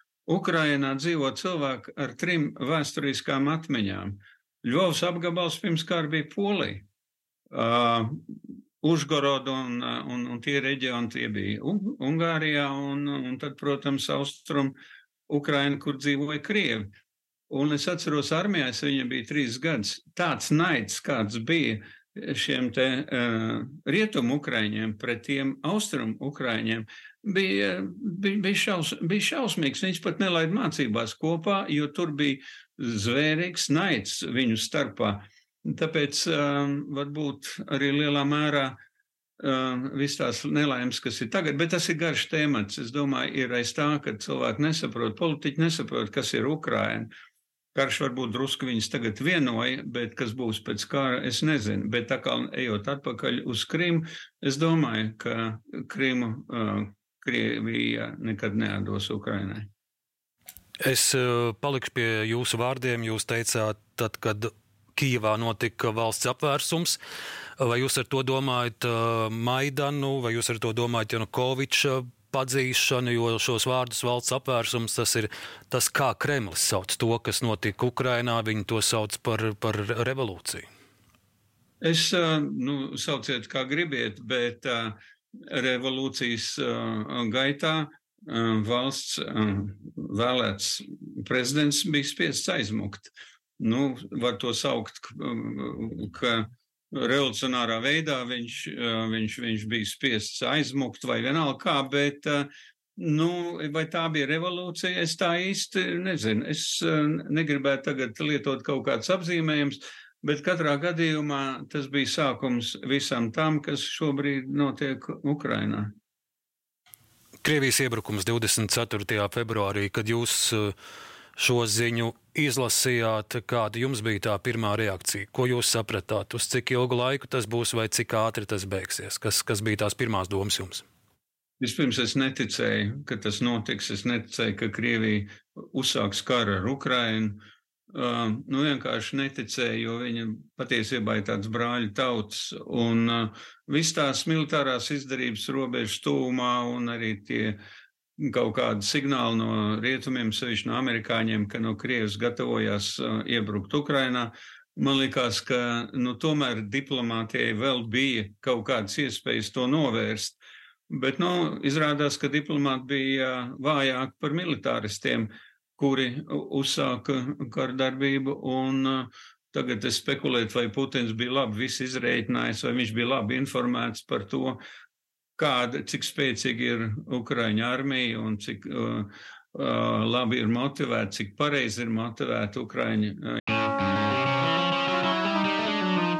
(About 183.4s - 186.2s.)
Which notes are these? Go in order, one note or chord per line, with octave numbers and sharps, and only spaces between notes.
A2 C#4
G2
G#2
C3
C3
E3
F3
F3
F#3 F4
F#3 E4
G3
D#4
G3
A3
G#3 D4
F#3
F3 D#4